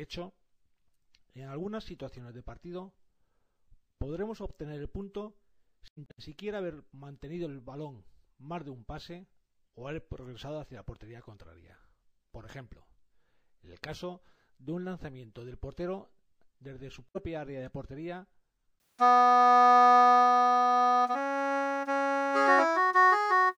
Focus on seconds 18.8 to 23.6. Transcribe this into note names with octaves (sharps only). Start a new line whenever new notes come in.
B3
B3
C#4
C#4
G#4
F#4
E4
F#4
F#4
G#4
F#4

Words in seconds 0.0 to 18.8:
hecho, en algunas situaciones de partido podremos obtener el punto sin siquiera haber mantenido el balón más de un pase o haber progresado hacia la portería contraria. Por ejemplo, en el caso de un lanzamiento del portero desde su propia área de portería